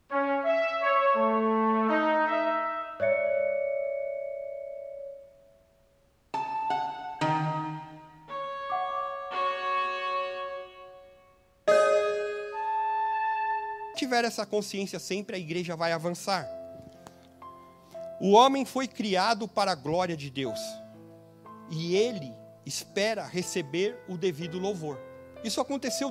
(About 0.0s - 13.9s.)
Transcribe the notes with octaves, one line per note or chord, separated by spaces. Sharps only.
C#4
E5
C#5
A3
D#4
E5
C#5 D5 E5 C#7
A5
F#5
D#3
C#5
E5 F#5 D6
F#4 C#5
G#4 C#5 D#5
A5